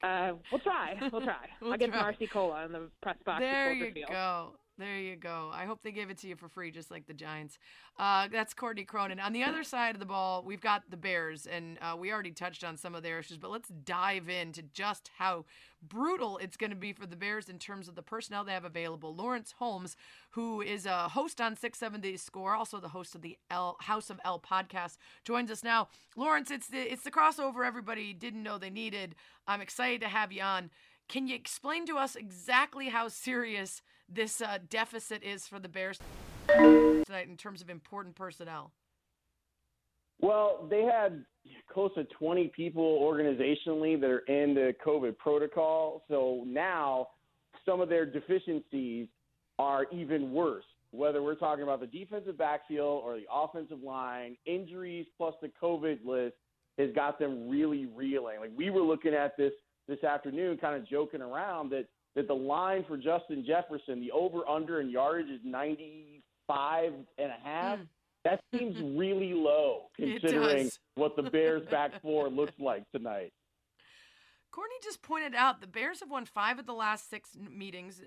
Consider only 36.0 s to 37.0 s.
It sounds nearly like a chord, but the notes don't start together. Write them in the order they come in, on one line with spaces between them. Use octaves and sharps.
D5 A#3 D#4 A#4